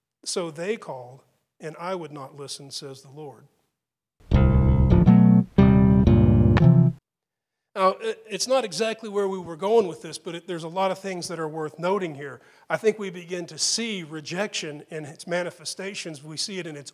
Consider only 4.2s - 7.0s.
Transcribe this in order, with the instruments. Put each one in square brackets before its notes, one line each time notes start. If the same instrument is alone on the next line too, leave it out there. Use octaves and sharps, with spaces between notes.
[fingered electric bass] D1 C2
D#1 A1 D2 F3
B2 F#3 A3
D#1 A#1 C3 G3
C#2 G2 A#2
C3 E3 F3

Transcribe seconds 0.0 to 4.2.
so they called and I would not listen, says the Lord.